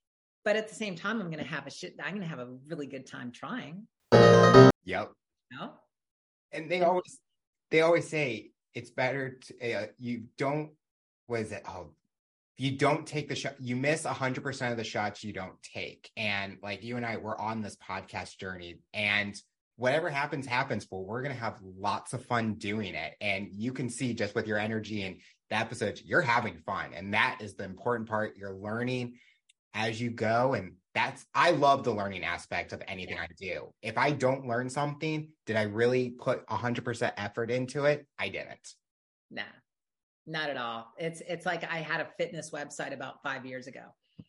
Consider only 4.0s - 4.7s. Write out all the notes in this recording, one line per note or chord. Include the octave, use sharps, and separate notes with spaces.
A#2 F3 G#3
D#5
C5
D#5
C3 G3 D#5